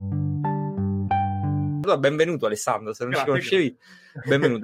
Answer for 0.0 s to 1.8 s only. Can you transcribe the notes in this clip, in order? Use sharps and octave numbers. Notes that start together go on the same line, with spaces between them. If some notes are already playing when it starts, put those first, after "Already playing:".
Already playing: G2
D3
G3 A5
G2
G2 G5
D3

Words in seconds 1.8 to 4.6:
Allora, benvenuto Alessandro, se non grazie, ci conoscevi, grazie. benvenuto.